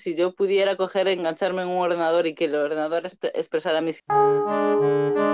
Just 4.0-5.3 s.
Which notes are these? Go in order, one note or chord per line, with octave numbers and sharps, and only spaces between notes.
D3 G#4
G#3 D4
D3
G#3 D4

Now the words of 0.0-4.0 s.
Si yo pudiera coger, engancharme en un ordenador y que el ordenador exp- expresara mis